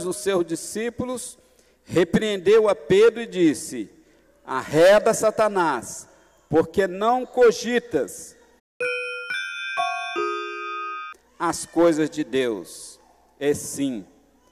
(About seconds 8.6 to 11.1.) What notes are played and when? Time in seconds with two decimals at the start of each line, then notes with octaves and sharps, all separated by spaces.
8.80 B4 F6 F#6 D7 D#7
9.30 F#6 G6 D7
9.77 F5 F#5 C#6 G6 D#7
10.16 F4 G#4 D#6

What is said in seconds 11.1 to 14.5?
as coisas de Deus, e sim